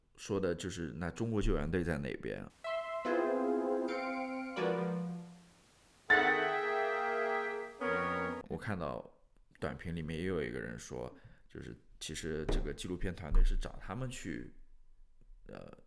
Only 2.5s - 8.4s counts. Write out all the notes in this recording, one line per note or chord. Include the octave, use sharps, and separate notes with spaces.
E5 C6
B3 C4 E4 F4 G#4 C5
C4 F5 C6 C#7 D7
F3 G#3 F#4 A#4 B4 D5
F3
D#3 G#4 A4 E5 F#5 G5 A6
A#3
F2 B3 C#4 A#4 C#5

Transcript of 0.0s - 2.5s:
说的就是那中国救援队在哪边？